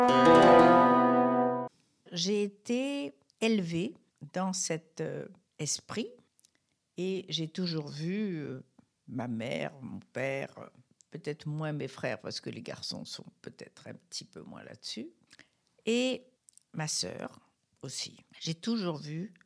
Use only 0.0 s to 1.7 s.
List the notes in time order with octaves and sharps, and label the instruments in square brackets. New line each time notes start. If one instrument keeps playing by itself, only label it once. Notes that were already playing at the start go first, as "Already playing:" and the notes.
Already playing: [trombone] B3
[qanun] C3
E3
G3
F3
F3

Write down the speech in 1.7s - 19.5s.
j'ai été élevée dans cet euh, esprit et j'ai toujours vu euh, ma mère, mon père, peut-être moins mes frères parce que les garçons sont peut-être un petit peu moins là-dessus, et ma sœur aussi. J'ai toujours vu